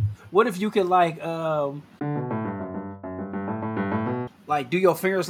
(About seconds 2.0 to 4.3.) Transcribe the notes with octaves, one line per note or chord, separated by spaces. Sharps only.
D3
B2
A2
G2
F#2
G2
F#2
G2
G2
A2
A2
G2
A2
B2